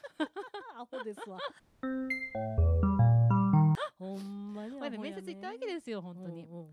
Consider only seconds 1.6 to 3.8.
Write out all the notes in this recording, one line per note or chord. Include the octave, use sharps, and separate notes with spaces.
C4
C7
A2
E2
G3
A#2
G3
D#3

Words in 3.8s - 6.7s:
ほんまにね面接行ったわけですよ本当に。